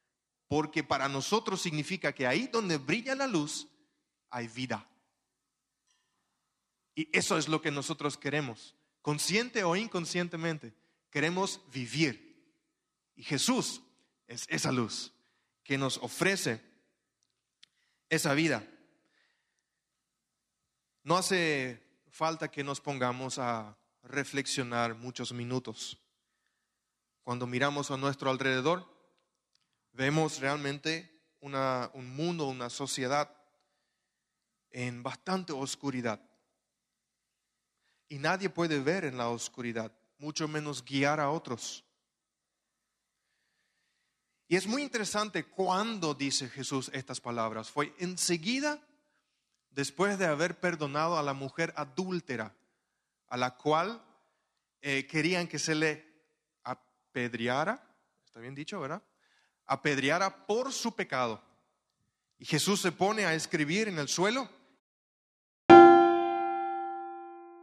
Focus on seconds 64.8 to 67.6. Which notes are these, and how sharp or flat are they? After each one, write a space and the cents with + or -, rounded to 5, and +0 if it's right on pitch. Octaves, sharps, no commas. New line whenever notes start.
F4 -25 G5 +0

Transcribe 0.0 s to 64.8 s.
Porque para nosotros significa que ahí donde brilla la luz hay vida. Y eso es lo que nosotros queremos, consciente o inconscientemente. Queremos vivir. Y Jesús es esa luz que nos ofrece esa vida. No hace falta que nos pongamos a reflexionar muchos minutos. Cuando miramos a nuestro alrededor, vemos realmente un mundo, una sociedad en bastante oscuridad. Y nadie puede ver en la oscuridad, mucho menos guiar a otros. Y es muy interesante cuando dice Jesús estas palabras. Fue enseguida después de haber perdonado a la mujer adúltera, a la cual eh, querían que se le apedreara, está bien dicho, ¿verdad? Apedreara por su pecado. Y Jesús se pone a escribir en el suelo